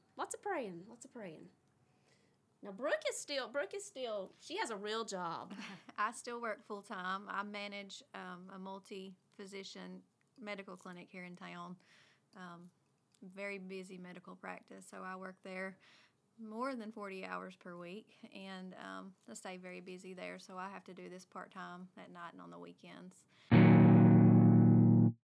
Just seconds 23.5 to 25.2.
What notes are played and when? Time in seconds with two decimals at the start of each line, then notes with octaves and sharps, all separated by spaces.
23.52 A#2 D#3 E3 F#3